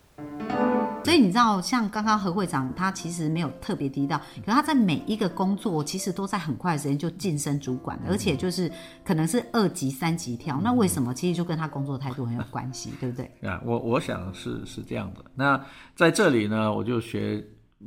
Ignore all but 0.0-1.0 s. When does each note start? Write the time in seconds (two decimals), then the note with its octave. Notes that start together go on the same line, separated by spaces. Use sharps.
0.18 D3
0.40 A3
0.50 B3 D4 G#4 B4 D5
0.61 A3
0.72 A3